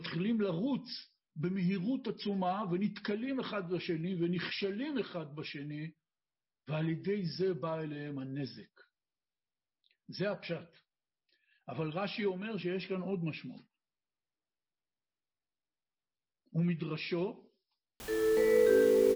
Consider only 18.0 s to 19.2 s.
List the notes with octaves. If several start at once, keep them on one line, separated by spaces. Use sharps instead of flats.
E4 A4
A3 B4
C#4 G4
A3